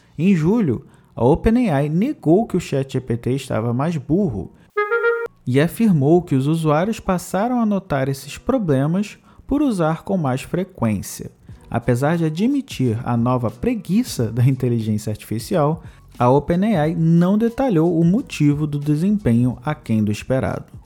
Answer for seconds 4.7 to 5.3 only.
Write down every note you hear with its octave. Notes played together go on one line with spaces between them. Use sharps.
G#4
A#4
A#4